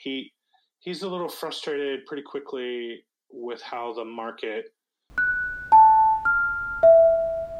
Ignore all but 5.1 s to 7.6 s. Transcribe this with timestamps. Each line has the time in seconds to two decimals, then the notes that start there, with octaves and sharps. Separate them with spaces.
5.18 F#6
5.72 A5
6.25 F6
6.83 E5